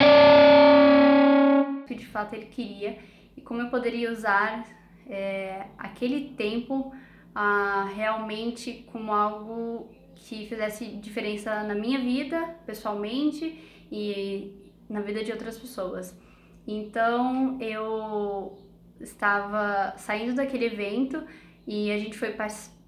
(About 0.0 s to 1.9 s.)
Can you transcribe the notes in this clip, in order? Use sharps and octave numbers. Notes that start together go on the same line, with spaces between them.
C#4 D5